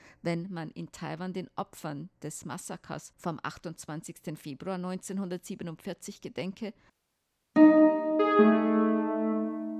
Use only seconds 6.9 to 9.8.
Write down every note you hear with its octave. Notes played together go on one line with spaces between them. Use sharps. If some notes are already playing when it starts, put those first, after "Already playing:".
D#4
G#4
A3